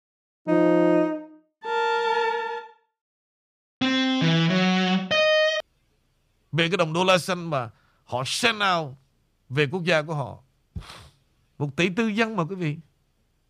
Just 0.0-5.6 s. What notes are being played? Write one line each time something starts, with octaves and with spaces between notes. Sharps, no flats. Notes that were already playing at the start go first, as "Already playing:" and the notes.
F3 D#4
A#4 A5
C4
E3
F#3
D#5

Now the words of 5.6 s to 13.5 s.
về cái đồng đô la xanh mà họ send out về quốc gia của họ. Một tỷ tư dân mà quý vị.